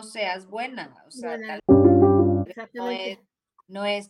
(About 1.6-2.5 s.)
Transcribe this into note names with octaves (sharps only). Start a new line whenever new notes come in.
G2 G3 C#4 G4
F4
G4
F4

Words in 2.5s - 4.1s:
vez no es no es